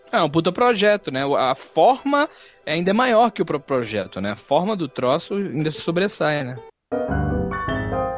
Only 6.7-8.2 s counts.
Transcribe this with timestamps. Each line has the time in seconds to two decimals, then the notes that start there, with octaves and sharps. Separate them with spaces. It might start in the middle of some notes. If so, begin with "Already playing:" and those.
6.92 B3 C#4 A#4 D#5 F5
7.08 D2 G2 C#4 F5 F#6
7.30 F#1 B3 G4
7.51 C#6 F#6 A6
7.67 G#1 F2 G#4 E5 A6 G7
7.91 A#4 C5 F5 G5 D#6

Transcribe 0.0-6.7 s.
é um puta projeto, né? A forma ainda é maior que o próprio projeto, né? A forma do troço ainda se sobressai, né?